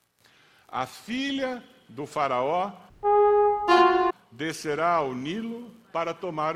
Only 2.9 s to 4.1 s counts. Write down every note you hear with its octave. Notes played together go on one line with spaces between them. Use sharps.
G#4
F4 F#4